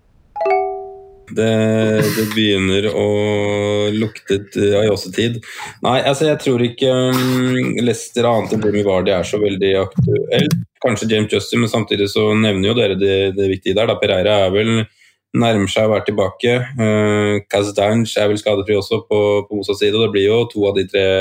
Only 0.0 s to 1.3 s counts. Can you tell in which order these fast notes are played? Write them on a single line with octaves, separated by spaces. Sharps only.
G#5 E5 G4 F#5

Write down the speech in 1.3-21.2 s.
Det, det begynner å lukte til Ayose-tid. Nei, altså jeg tror ikke um, Leicester annet enn Jamie Vardy er så veldig aktuelt. Kanskje James Justin, men samtidig så nevner jo dere det, det viktige der. Da. Pereira er vel nærmer seg å være tilbake. Uh, Castange er vel skadefri også på, på motsatt side. og Det blir jo to av de tre